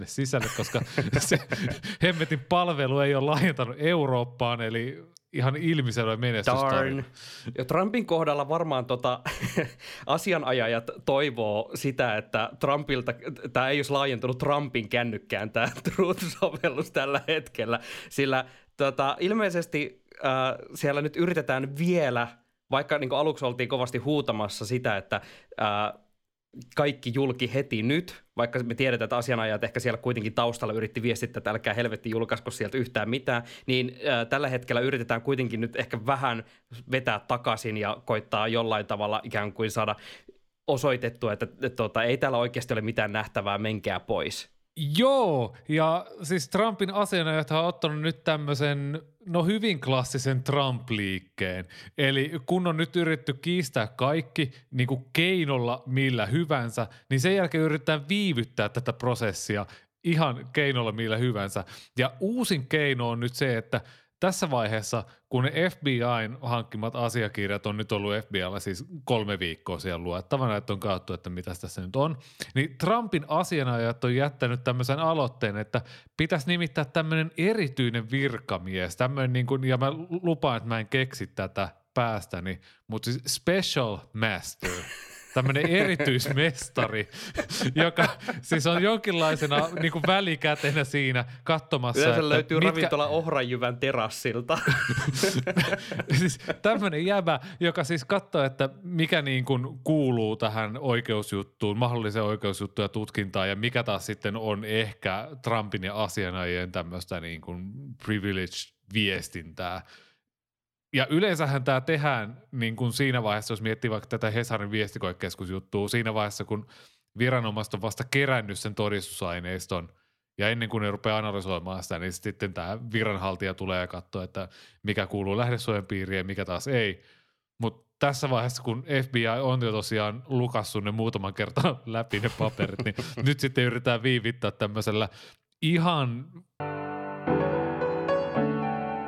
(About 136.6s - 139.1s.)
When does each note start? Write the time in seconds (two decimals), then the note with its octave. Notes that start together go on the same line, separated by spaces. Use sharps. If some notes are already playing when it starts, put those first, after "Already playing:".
Already playing: G2 D3 D5
137.27 E2 D3 G3 B4
137.40 C#5
137.53 B4
137.81 B4
138.08 C#5
138.35 D3 A3 C#4 C#5
138.62 G5
138.81 F#5
138.89 G5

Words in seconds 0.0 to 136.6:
sisälle, koska se hemmetin palvelu ei ole laajentanut Eurooppaan, eli ihan ilmiselvä menestystarina. Ja Trumpin kohdalla varmaan tota, asianajajat toivoo sitä, että Trumpilta, tämä ei olisi laajentunut Trumpin kännykkään tämä Truth-sovellus tällä hetkellä, sillä tota, ilmeisesti äh, siellä nyt yritetään vielä, vaikka niin aluksi oltiin kovasti huutamassa sitä, että äh, kaikki julki heti nyt, vaikka me tiedetään, että asianajat ehkä siellä kuitenkin taustalla yritti viestittää, että älkää helvetti julkaisko sieltä yhtään mitään, niin äh, tällä hetkellä yritetään kuitenkin nyt ehkä vähän vetää takaisin ja koittaa jollain tavalla ikään kuin saada osoitettua, että, että, että tota, ei täällä oikeasti ole mitään nähtävää, menkää pois. Joo, ja siis Trumpin asianajat on ottanut nyt tämmöisen, no hyvin klassisen Trump-liikkeen. Eli kun on nyt yritetty kiistää kaikki niin kuin keinolla millä hyvänsä, niin sen jälkeen yritetään viivyttää tätä prosessia ihan keinolla millä hyvänsä. Ja uusin keino on nyt se, että– tässä vaiheessa, kun FBIn hankkimat asiakirjat on nyt ollut FBIlla siis kolme viikkoa siellä luettavana, että on katsottu, että mitä tässä nyt on, niin Trumpin asianajat on jättänyt tämmöisen aloitteen, että pitäisi nimittää tämmöinen erityinen virkamies, tämmöinen niin kuin, ja mä lupaan, että mä en keksi tätä päästäni, mutta siis special master– tämmöinen erityismestari, joka siis on jonkinlaisena niin kuin välikätenä siinä katsomassa. Yleensä että löytyy mitkä... ravintola Ohrajyvän terassilta. siis tämmöinen jäbä, joka siis katsoo, että mikä niin kuin kuuluu tähän oikeusjuttuun, mahdolliseen oikeusjuttuun ja tutkintaan ja mikä taas sitten on ehkä Trumpin ja asianajien tämmöistä niin kuin privilege-viestintää ja yleensähän tämä tehdään niin kuin siinä vaiheessa, jos miettii vaikka tätä Hesarin viestikoekeskusjuttua, siinä vaiheessa, kun viranomaiset on vasta kerännyt sen todistusaineiston ja ennen kuin ne rupeaa analysoimaan sitä, niin sitten tämä viranhaltija tulee ja katsoo, että mikä kuuluu lähdesuojan piiriin ja mikä taas ei. Mutta tässä vaiheessa, kun FBI on jo tosiaan lukassut ne muutaman kertaa läpi ne paperit, niin nyt sitten yritetään viivittää tämmöisellä ihan